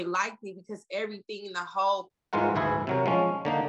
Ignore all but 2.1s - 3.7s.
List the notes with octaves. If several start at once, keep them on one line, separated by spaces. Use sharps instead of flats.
G#2 E3 G#3 F4 A#4 F#5
D2 G#2 E3 E4 G#4
C3 F#3 A#4
F3 G#3 C#4
D3 A#3 D#4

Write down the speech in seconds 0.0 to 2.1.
liked me because everything in the whole